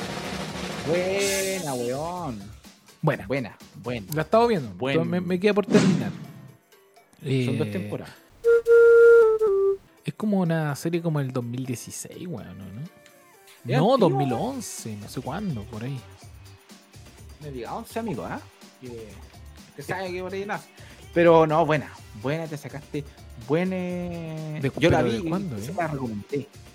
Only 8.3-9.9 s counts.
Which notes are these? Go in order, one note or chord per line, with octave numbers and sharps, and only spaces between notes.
A#4
A#4
A4
A4
G4